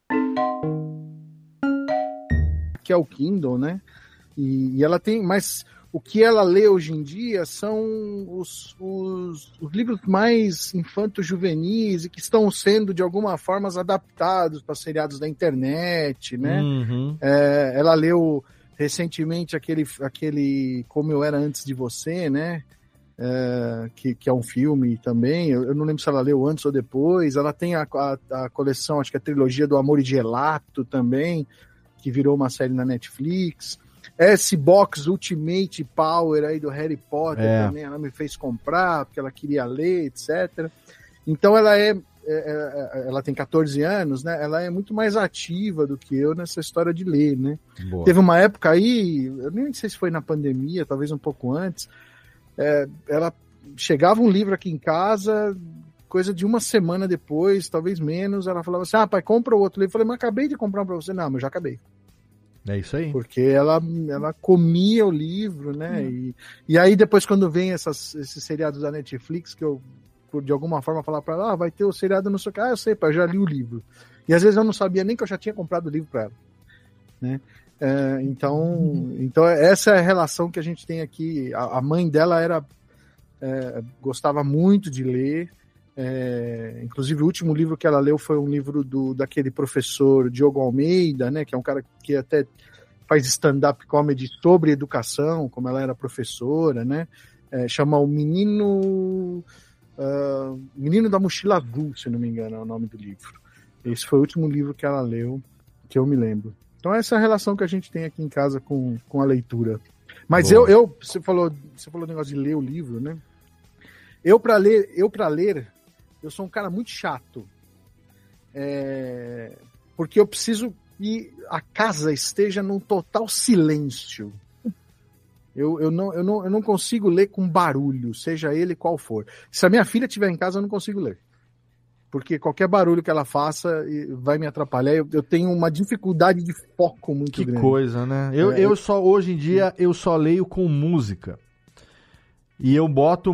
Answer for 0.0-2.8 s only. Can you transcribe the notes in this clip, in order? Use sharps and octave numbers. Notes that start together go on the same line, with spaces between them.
C4 D#4 A4
D#5 F#5 C6
D#3
C#4 F6
D#5 F#5
G1 D#2 A#6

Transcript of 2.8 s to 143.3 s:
quer o Kindle, né? E, e ela tem, mas o que ela lê hoje em dia são os, os, os livros mais infantos juvenis e que estão sendo de alguma forma adaptados para seriados da internet, né? Uhum. É, ela leu recentemente aquele, aquele Como Eu Era Antes de Você, né? É, que, que, é um filme também. Eu, eu, não lembro se ela leu antes ou depois. Ela tem a, a, a, coleção, acho que a trilogia do Amor e Gelato também, que virou uma série na Netflix. S-Box Ultimate Power aí do Harry Potter é. também, ela me fez comprar porque ela queria ler, etc. Então ela é, é, é, ela tem 14 anos, né? Ela é muito mais ativa do que eu nessa história de ler, né? Boa. Teve uma época aí, eu nem sei se foi na pandemia, talvez um pouco antes, é, ela chegava um livro aqui em casa, coisa de uma semana depois, talvez menos, ela falava assim: Ah, pai, compra o outro livro. Eu falei, mas acabei de comprar um pra você. Não, mas já acabei. É isso aí. Porque ela, ela comia o livro, né? Hum. E, e aí, depois, quando vem essas, esses seriados da Netflix, que eu, por, de alguma forma, falar pra ela, ah, vai ter o seriado no seu. Ah, eu sei, pai, eu já li o livro. E às vezes eu não sabia nem que eu já tinha comprado o livro pra ela. Né? É, então, então, essa é a relação que a gente tem aqui. A, a mãe dela era é, gostava muito de ler. É, inclusive, o último livro que ela leu foi um livro do daquele professor Diogo Almeida, né, que é um cara que até faz stand-up comedy sobre educação, como ela era professora, né? É, chama o Menino uh, Menino da Mochila Azul, se não me engano, é o nome do livro. Esse foi o último livro que ela leu, que eu me lembro. Então essa é a relação que a gente tem aqui em casa com, com a leitura. Mas eu, eu, você falou, você falou o negócio de ler o livro, né? Eu para ler, eu para ler, eu sou um cara muito chato. É, porque eu preciso que a casa esteja num total silêncio. Eu, eu, não, eu, não, eu não consigo ler com barulho, seja ele qual for. Se a minha filha estiver em casa, eu não consigo ler. Porque qualquer barulho que ela faça vai me atrapalhar. Eu, eu tenho uma dificuldade de foco muito que grande. Que coisa, né? Eu, é, eu só, hoje em dia, eu só leio com música. E eu boto